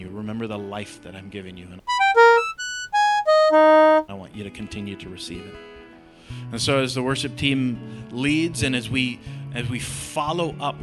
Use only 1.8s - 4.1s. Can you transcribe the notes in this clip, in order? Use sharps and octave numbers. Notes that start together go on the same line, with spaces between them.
B5
G5
A#4
E6
F#6
G#5
D#5
D#4